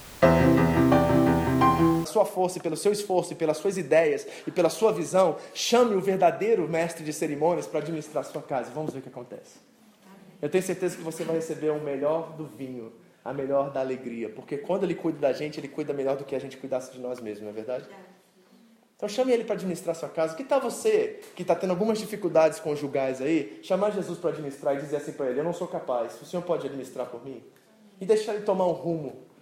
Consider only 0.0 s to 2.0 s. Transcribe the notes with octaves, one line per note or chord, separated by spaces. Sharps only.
E2 C5 E5
C3 E3
E2
C3 E3
E2 D5 G5
C3 E3
E2
C3 E3
E2 G5 C6
E3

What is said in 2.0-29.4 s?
sua força e pelo seu esforço e pelas suas ideias e pela sua visão, chame o verdadeiro mestre de cerimônias para administrar a sua casa. Vamos ver o que acontece. Eu tenho certeza que você vai receber o melhor do vinho a melhor da alegria. Porque quando Ele cuida da gente, Ele cuida melhor do que a gente cuidasse de nós mesmos, não é verdade? Então chame Ele para administrar sua casa. Que tal você, que está tendo algumas dificuldades conjugais aí, chamar Jesus para administrar e dizer assim para Ele: Eu não sou capaz, o Senhor pode administrar por mim? E deixar Ele tomar um rumo.